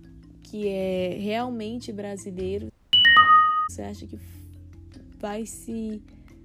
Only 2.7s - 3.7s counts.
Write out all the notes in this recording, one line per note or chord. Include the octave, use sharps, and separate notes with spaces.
F#7
A#6
D#6